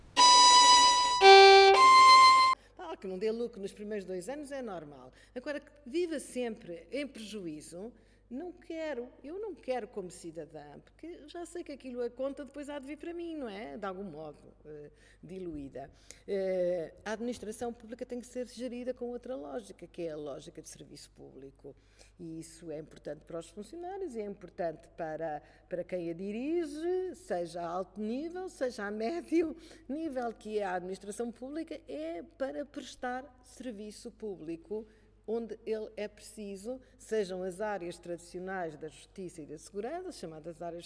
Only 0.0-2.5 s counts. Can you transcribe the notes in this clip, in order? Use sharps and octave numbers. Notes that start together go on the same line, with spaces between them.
B5
G4
C6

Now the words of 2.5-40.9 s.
Ah, que não dê lucro nos primeiros dois anos é normal. Agora, que viva sempre em prejuízo, não quero, eu não quero como cidadã, porque já sei que aquilo a conta depois há de vir para mim, não é? De algum modo, uh, diluída. Uh, a administração pública tem que ser gerida com outra lógica, que é a lógica de serviço público. E isso é importante para os funcionários, é importante para, para quem a dirige, seja a alto nível, seja a médio nível, que é a administração pública, é para prestar serviço público onde ele é preciso, sejam as áreas tradicionais da justiça e da segurança, chamadas áreas